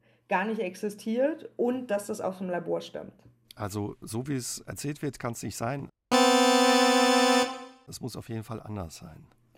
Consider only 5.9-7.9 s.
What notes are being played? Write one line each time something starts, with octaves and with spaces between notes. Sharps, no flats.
B3 C4 A6